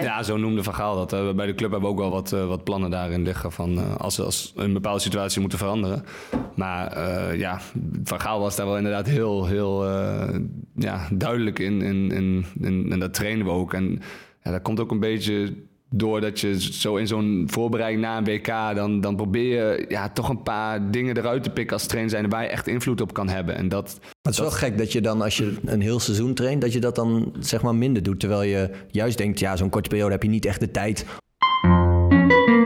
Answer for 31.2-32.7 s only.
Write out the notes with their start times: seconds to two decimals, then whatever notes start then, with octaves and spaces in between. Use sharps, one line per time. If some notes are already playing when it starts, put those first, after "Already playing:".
31.42 C6
31.64 F2
32.11 C#4
32.30 B4
32.48 A#3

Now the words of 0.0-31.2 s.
Ja, zo noemde Van Gaal dat. Bij de club hebben we ook wel wat, eh, wat plannen daarin liggen. Van, eh, als ze als een bepaalde situatie moeten veranderen. Maar eh, ja, Van Gaal was daar wel inderdaad heel, heel eh, ja, duidelijk in, in, in, in. En dat trainen we ook. En ja, dat komt ook een beetje doordat je zo in zo'n voorbereiding na een WK... dan, dan probeer je ja, toch een paar dingen eruit te pikken als trainer zijn... waar je echt invloed op kan hebben. En dat, Maar het is wel gek dat je dan, als je een heel seizoen traint, dat je dat dan zeg maar minder doet. Terwijl je juist denkt, ja, zo'n korte periode heb je niet echt de tijd